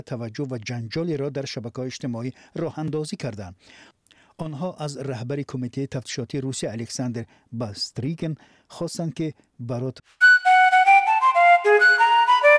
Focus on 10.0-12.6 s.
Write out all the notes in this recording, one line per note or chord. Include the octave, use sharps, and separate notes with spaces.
F#6
F#5
F#5
G5
A5
C6
F5
G#4
F#6
A#5
B5
D5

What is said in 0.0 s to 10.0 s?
таваҷҷӯҳ ва ҷанҷолеро дар шабакаҳои иҷтимоӣ роҳандозӣ карданд جنجالی را در شبکه اجتماعی راه اندازی کردند آنها از رهبر کمیته تفتیشاتی